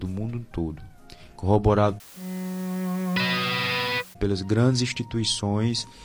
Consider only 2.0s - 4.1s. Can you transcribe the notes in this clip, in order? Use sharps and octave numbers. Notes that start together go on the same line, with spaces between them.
F#3
B4 D#5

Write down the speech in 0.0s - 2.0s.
do mundo todo, corroborado